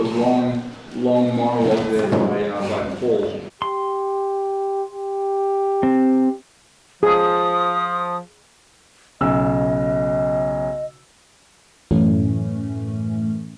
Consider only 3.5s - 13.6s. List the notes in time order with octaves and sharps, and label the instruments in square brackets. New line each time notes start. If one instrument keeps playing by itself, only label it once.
[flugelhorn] G4 [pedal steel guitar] C6
[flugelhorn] G4
[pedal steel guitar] C4
[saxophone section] F3 [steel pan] G#4 [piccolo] D#6
[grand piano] B1 C#3 E6 [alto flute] D#5
[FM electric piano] F#2 A2 E3 A3 C#4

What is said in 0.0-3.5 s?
a long, long monologue there by, uh, by Paul